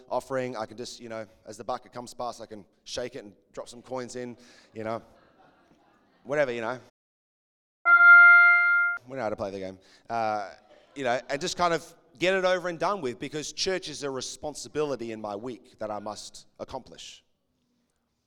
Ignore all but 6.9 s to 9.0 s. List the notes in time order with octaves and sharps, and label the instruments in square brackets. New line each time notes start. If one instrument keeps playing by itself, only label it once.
[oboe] F5